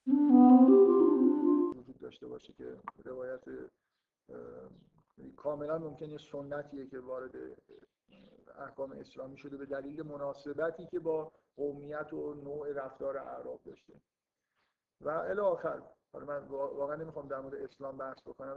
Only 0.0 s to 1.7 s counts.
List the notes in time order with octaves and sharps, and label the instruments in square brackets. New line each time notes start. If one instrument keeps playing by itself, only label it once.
[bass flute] C4
D4
B3
C4
G4
F4
D#4
D4
C4
D4
F4